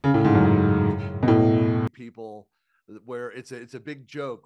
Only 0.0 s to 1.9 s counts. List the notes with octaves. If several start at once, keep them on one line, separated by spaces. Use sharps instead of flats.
C#3
A2
G#2
F#2
G#2
B2
A2